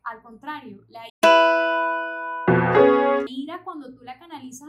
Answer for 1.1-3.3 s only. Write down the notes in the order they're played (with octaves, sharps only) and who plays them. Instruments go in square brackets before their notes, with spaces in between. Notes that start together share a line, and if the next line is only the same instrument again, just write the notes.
[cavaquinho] E4 B4
[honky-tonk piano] F2 B2
B3 C#4 G#4